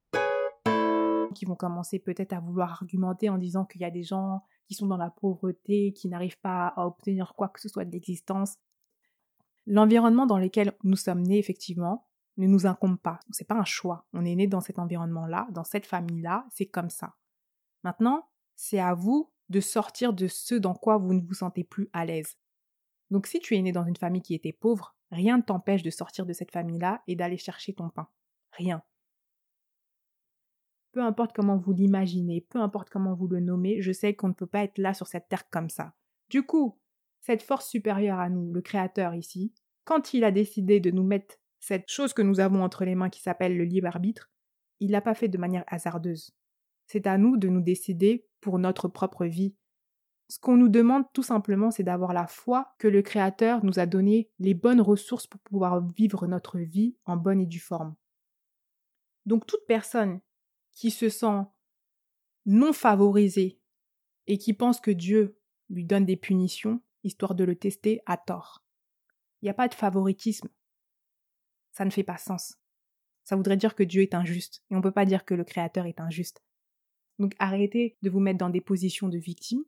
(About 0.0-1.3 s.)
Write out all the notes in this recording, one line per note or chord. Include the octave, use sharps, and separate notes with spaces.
G#4 B4 C#5 G#5
A3 E4 A4 C5 D5